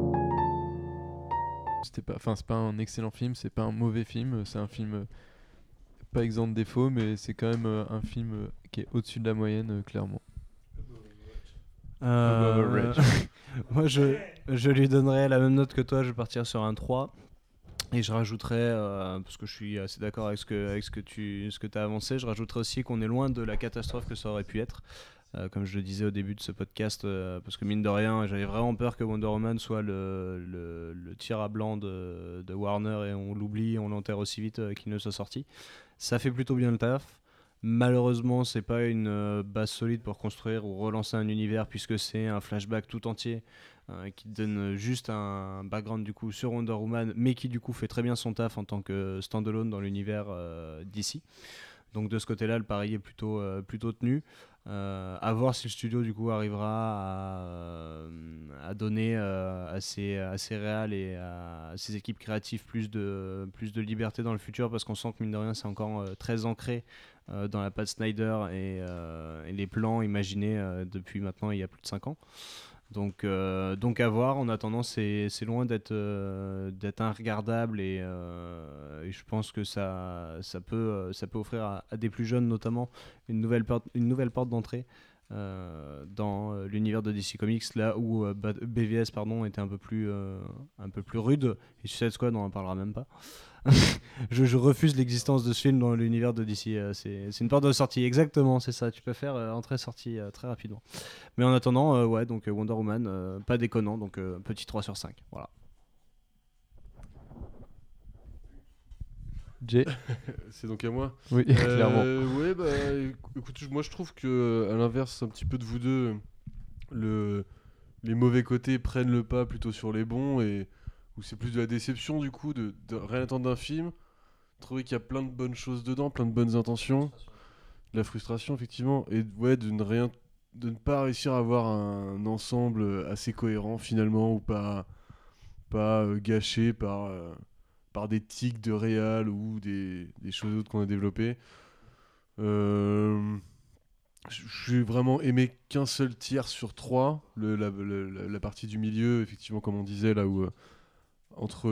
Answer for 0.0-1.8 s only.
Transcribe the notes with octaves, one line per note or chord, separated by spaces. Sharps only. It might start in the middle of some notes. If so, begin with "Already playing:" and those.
Already playing: E2 C#3 F3 A3
G#5
A#5
A5
A#5
A5